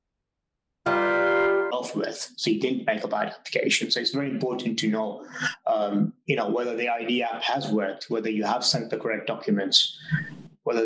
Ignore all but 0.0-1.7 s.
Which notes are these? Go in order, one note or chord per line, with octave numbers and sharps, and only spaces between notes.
G3 D#4 F4 B4 C6